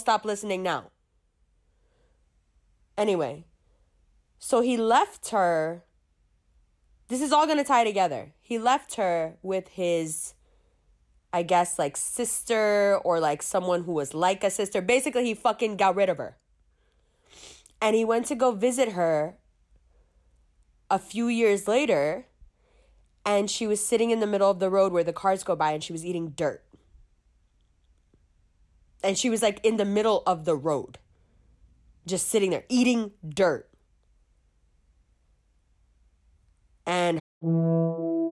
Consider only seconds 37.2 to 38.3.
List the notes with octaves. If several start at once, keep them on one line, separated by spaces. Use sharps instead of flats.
E3
E4